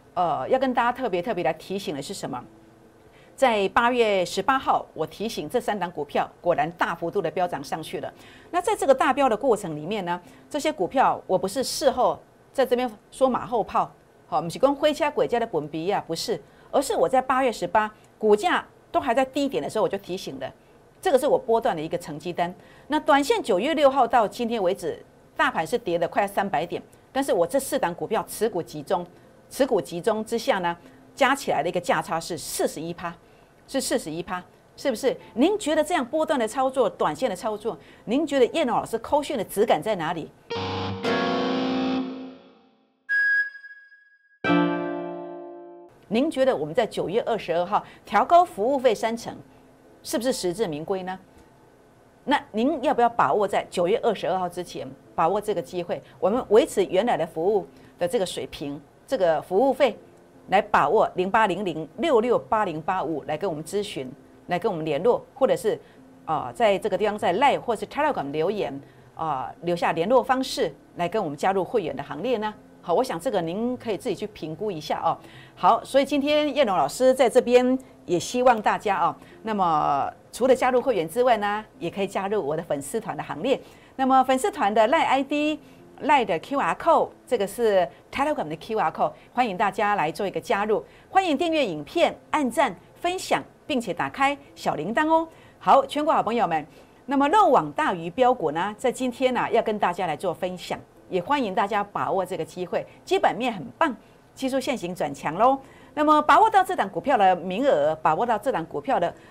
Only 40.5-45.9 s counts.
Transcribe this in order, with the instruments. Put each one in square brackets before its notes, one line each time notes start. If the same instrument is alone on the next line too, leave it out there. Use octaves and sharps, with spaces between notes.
[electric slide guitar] G2 A#4
[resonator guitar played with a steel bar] F#3 A3 A#3 [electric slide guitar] C4 B4 C#5
[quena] G#6
[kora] F3 D4 E5 G5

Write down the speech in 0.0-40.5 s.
呃要跟大家特别特别来提醒的是什么？在八月十八号，我提醒这三档股票果然大幅度的飙涨上去了。那在这个大飙的过程里面呢，这些股票我不是事后在这边说马后炮，好，我们是跟灰家鬼家的本鼻呀，不是，而是我在八月十八股价都还在低点的时候，我就提醒了，这个是我波段的一个成绩单。那短线九月六号到今天为止，大盘是跌了快三百点，但是我这四档股票持股集中，持股集中之下呢，加起来的一个价差是四十一趴。是四十一趴，是不是？您觉得这样波段的操作、短线的操作，您觉得叶龙老师扣讯的质感在哪里？